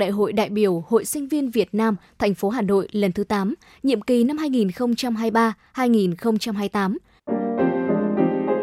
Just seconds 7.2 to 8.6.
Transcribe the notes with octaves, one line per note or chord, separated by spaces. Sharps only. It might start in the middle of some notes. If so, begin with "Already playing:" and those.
G3 A#3 D4
F3 C4 G4 C5
F3 G#3 D4
F3 C4 D#4 G4
G#4 C5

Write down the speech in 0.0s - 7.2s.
Đại hội đại biểu Hội sinh viên Việt Nam thành phố Hà Nội lần thứ 8, nhiệm kỳ năm 2023-2028.